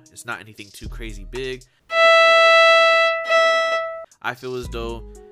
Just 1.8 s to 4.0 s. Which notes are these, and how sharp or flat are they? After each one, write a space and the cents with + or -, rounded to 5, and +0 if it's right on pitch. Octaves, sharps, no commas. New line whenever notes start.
E5 +5
E5 -5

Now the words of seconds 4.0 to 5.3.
I feel as though